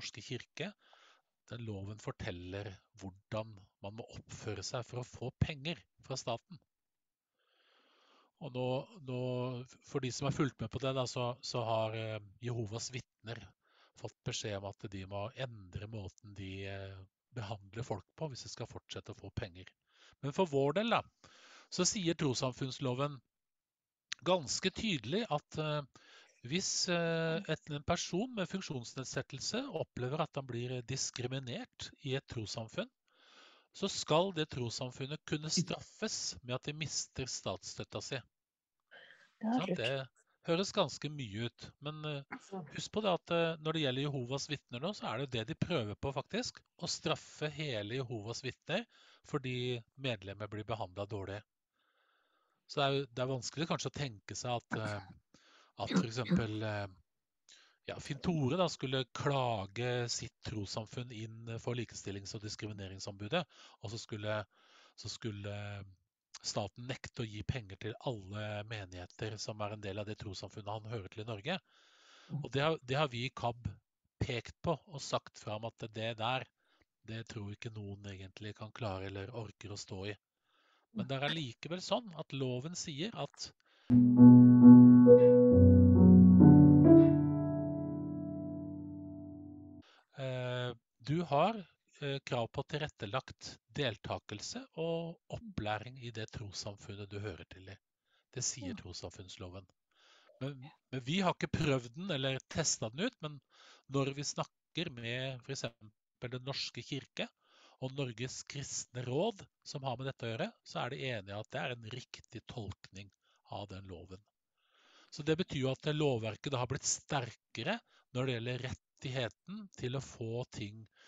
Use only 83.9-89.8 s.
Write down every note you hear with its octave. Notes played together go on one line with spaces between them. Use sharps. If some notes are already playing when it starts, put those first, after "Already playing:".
Already playing: B2 G#3
B2
B2
B3
F#2
F#3
D3
E4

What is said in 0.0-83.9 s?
norske kirke, den loven forteller hvordan man må oppføre seg for å få penger fra staten. Og nå, nå, For de som har fulgt med på det, da, så, så har eh, Jehovas vitner fått beskjed om at de må endre måten de eh, behandler folk på hvis de skal fortsette å få penger. Men for vår del da, så sier trossamfunnsloven ganske tydelig at eh, hvis en person med funksjonsnedsettelse opplever at han blir diskriminert i et trossamfunn, så skal det trossamfunnet kunne straffes med at de mister statsstøtta si. Det. Det høres ganske mye ut. Men eh, husk på det at eh, når det gjelder Jehovas vitner nå, så er det det de prøver på, faktisk. Å straffe hele Jehovas vitner fordi medlemmer blir behandla dårlig. Så det er, det er vanskelig kanskje å tenke seg at, eh, at f.eks. Ja, Finn Tore da skulle klage sitt trossamfunn inn for Likestillings- og diskrimineringsombudet, og så skulle, så skulle staten nekte å gi penger til alle menigheter som er en del av det trossamfunnet han hører til i Norge. Og det har, det har vi i KAB pekt på og sagt fra om at det der, det tror ikke noen egentlig kan klare eller orker å stå i. Men det er allikevel sånn at loven sier at